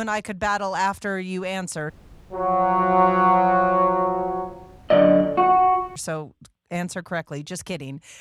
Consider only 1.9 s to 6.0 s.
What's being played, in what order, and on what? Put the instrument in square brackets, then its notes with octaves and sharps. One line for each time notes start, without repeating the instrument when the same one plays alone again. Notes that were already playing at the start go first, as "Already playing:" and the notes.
[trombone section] F3 F#3
[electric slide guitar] F#2 D3 F3 D5 D#5
F#4